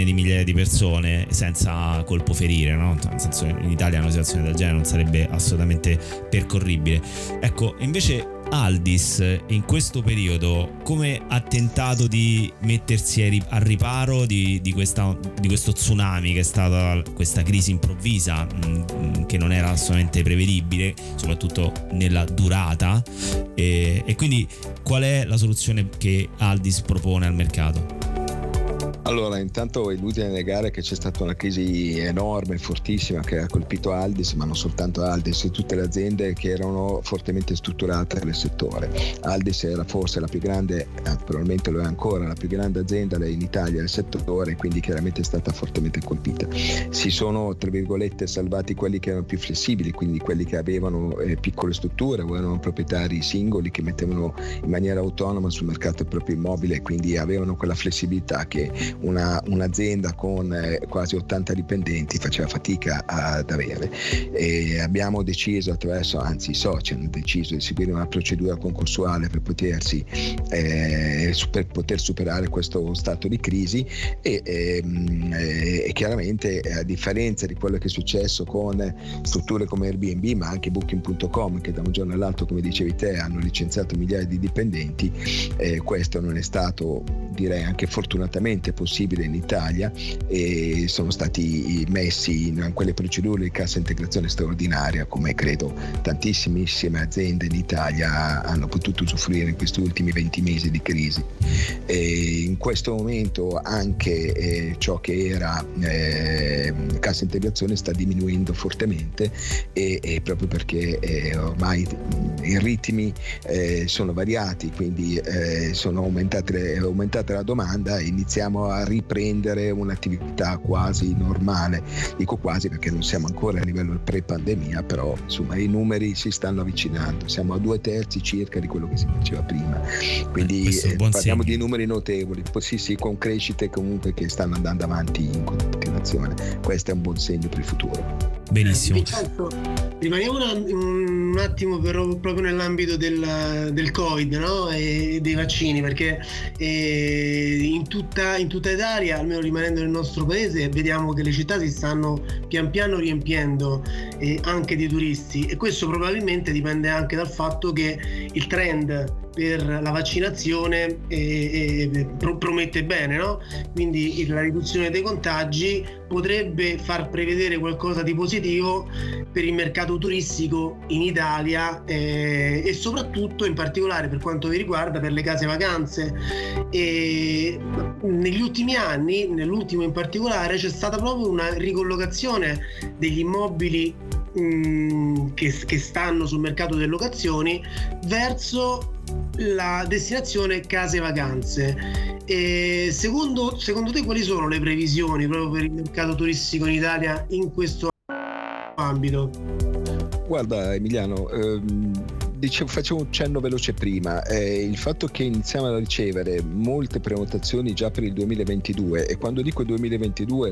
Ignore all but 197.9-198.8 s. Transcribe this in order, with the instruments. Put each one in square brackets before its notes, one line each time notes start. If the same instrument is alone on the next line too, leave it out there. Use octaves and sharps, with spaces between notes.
[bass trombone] A#1 [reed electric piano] C#4 F#6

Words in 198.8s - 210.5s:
ambito? Guarda Emiliano, ehm, dicevo, facevo un cenno veloce prima, eh, il fatto che iniziamo a ricevere molte prenotazioni già per il 2022 e quando dico 2022